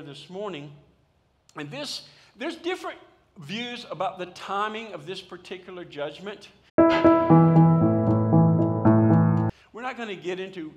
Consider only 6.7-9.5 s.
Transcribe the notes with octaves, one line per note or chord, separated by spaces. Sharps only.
E4
E4
E3
E3
A2
A2
E3
E4
A2
E3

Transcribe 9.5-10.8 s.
We're not going to get into